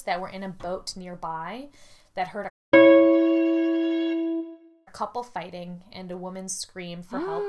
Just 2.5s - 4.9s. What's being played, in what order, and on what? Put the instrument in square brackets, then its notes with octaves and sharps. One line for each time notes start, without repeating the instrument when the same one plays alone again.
[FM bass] E4 [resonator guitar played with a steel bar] C#5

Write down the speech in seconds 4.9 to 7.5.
couple fighting and a woman scream for help